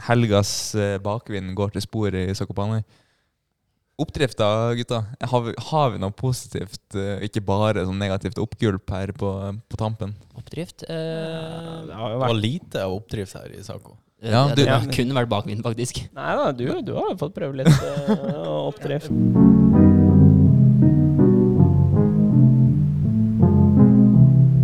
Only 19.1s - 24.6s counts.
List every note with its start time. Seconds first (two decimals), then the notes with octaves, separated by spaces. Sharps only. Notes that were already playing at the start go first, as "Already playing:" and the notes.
Already playing: A#2 F#3 A#3 D#4
19.35 D#2 C#3 F#3 A3 C#4
19.71 F#2 D#3 G3 B3 D#4
20.08 F#2 D3 G3 C4
20.45 C3 E3 G#3
20.82 F2 D3 F#3 B3 D#4
21.18 B2 G3 B3 D4 F#4
21.56 F#2 C#3 F3
21.93 G#2 D#3 G#3
22.29 C3 F3 A3 D4
22.66 F2 D3 G3
23.03 A2 F3 A3
23.40 F#2 C#3 F3 G#3
23.77 B2 G#3 C4
24.13 C#2 C3 E3